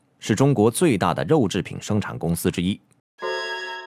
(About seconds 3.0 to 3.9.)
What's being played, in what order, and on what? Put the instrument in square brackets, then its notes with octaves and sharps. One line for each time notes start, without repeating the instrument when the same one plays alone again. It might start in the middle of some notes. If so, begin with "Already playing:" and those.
[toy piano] F#4 A4 C5 [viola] E5 A#5 [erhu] G#6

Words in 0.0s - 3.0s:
是中国最大的肉制品生产公司之一，